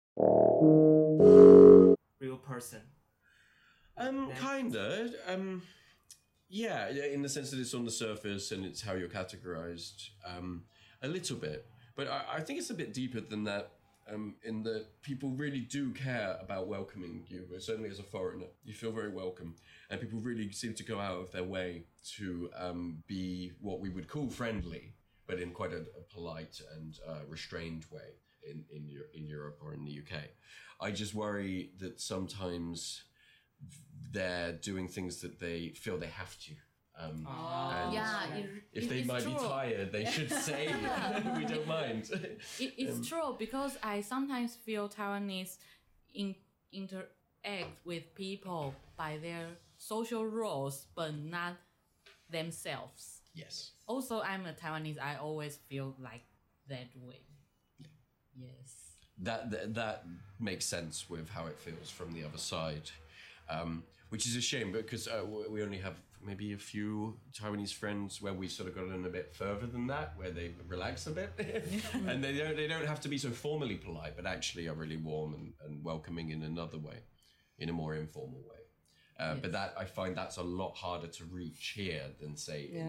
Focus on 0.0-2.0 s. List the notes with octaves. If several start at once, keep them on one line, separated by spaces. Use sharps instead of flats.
D#1
D#3
F#2 G#4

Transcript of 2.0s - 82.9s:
real person Um, Then- kinda. Um, yeah, yeah, in the sense that it's on the surface and it's how you're categorized. Um, a little bit, but I, I think it's a bit deeper than that. Um, in that people really do care about welcoming you. Certainly, as a foreigner, you feel very welcome, and people really seem to go out of their way to um, be what we would call friendly, but in quite a, a polite and uh, restrained way in in, in Europe or in the UK. I just worry that sometimes they're doing things that they feel they have to. Um, and Yeah, it, if it- they might true. be tired, they should say we don't mind. It, it's true because I sometimes feel Taiwanese in, interact with people by their social roles, but not themselves. yes. Also, I'm a Taiwanese. I always feel like that way. Yes. That, that that makes sense with how it feels from the other side, um, which is a shame because uh, we only have maybe a few Taiwanese friends where we sort of gotten a bit further than that, where they relax a bit, and they don't they don't have to be so formally polite, but actually are really warm and, and welcoming in another way, in a more informal way. Uh, But that I find that's a lot harder to reach here than say Yeah.